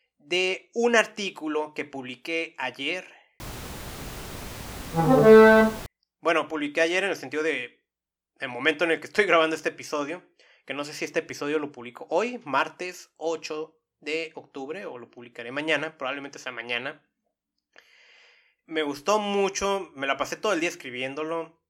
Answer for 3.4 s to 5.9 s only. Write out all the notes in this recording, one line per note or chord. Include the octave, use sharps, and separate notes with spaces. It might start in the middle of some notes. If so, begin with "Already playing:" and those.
E3
D#3
C4
D3
A3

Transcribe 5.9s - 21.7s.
Bueno, publiqué ayer en el sentido de el momento en el que estoy grabando este episodio, que no sé si este episodio lo publico hoy, martes 8 de octubre, o lo publicaré mañana, probablemente sea mañana. Me gustó mucho, me la pasé todo el día escribiéndolo.